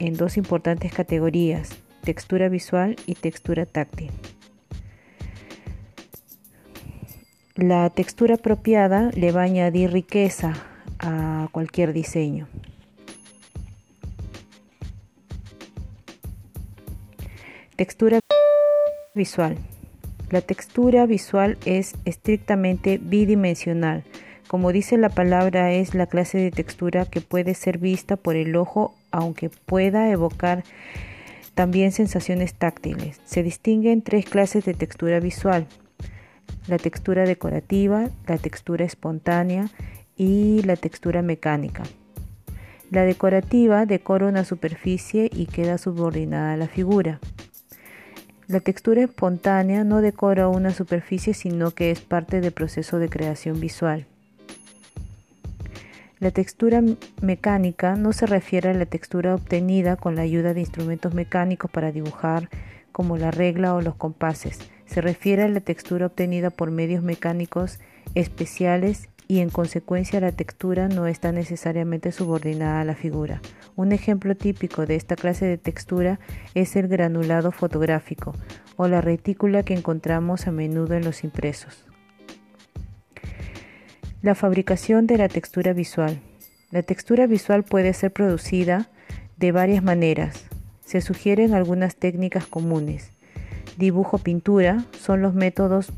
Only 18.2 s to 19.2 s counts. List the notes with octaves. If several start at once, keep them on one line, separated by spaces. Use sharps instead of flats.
D5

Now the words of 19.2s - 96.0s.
visual. La textura visual es estrictamente bidimensional. Como dice la palabra, es la clase de textura que puede ser vista por el ojo, aunque pueda evocar también sensaciones táctiles. Se distinguen tres clases de textura visual. La textura decorativa, la textura espontánea y la textura mecánica. La decorativa decora una superficie y queda subordinada a la figura. La textura espontánea no decora una superficie, sino que es parte del proceso de creación visual. La textura mecánica no se refiere a la textura obtenida con la ayuda de instrumentos mecánicos para dibujar, como la regla o los compases. Se refiere a la textura obtenida por medios mecánicos especiales y en consecuencia la textura no está necesariamente subordinada a la figura. Un ejemplo típico de esta clase de textura es el granulado fotográfico o la retícula que encontramos a menudo en los impresos. La fabricación de la textura visual. La textura visual puede ser producida de varias maneras. Se sugieren algunas técnicas comunes. Dibujo pintura son los métodos